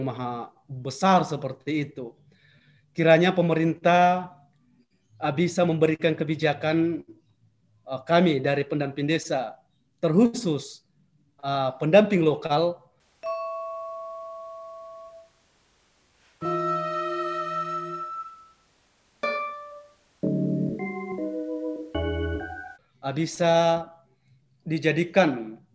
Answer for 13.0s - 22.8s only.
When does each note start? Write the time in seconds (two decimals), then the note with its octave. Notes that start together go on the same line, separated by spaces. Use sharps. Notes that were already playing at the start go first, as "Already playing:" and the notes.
13.23 E5 C#6
16.42 E3 F4 D#5 E6
19.23 D5
20.23 D3 F#3 G3 A3 C#4 D#4
20.79 G3 F#4 C6
21.18 D#4 B4
21.95 E2 D4 E4 G#4 C#6 F#6
22.40 F#5 G5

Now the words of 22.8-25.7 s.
uh, bisa dijadikan